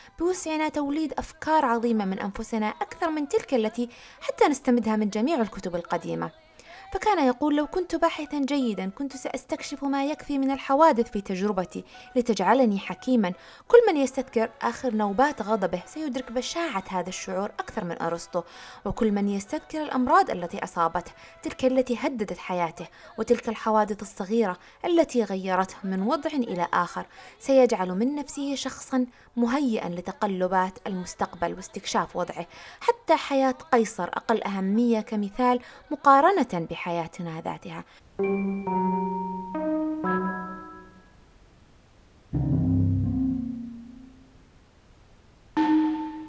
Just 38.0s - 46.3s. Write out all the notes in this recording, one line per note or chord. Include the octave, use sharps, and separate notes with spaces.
G3 G4 D7
F#3 A#5
D#4
F#3 B5 E6 G#6
C2 C3 D#3 D4
C2 G2 E3 C4
A#3 C4
D#4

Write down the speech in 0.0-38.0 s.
بوسعنا توليد أفكار عظيمة من أنفسنا أكثر من تلك التي حتى نستمدها من جميع الكتب القديمة. فكان يقول لو كنت باحثا جيدا كنت سأستكشف ما يكفي من الحوادث في تجربتي لتجعلني حكيما. كل من يستذكر آخر نوبات غضبه سيدرك بشاعة هذا الشعور أكثر من أرسطو. وكل من يستذكر الأمراض التي أصابته تلك التي هددت حياته وتلك الحوادث الصغيرة التي غيرته من وضع إلى آخر سيجعل من نفسه شخصا مهيئا لتقلبات المستقبل واستكشاف وضعه. حتى حياة قيصر أقل أهمية كمثال مقارنة بحياتنا ذاتها.